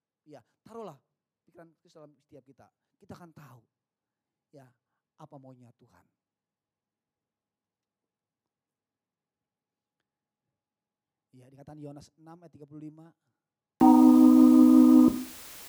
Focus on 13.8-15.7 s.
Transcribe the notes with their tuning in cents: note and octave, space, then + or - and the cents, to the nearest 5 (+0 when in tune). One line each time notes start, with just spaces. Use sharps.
B3 +45 D#4 +0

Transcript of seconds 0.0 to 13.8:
Ya, taruhlah pikiran Kristus dalam setiap kita. Kita akan tahu. Ya, apa maunya Tuhan. Ya, dikatakan Yohanes 6 ayat 35.